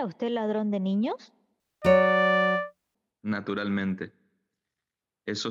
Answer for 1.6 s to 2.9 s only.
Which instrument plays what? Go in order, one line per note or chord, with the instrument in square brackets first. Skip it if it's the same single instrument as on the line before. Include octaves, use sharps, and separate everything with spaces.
[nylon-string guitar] F#3 C#5 [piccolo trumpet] D5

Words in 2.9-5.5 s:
Naturalmente. Eso